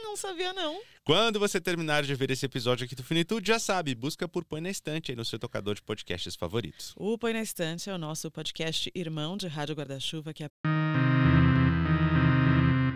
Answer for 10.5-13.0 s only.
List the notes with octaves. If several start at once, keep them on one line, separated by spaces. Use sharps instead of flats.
D#3
C3
E2
E2
D#3
C3
E2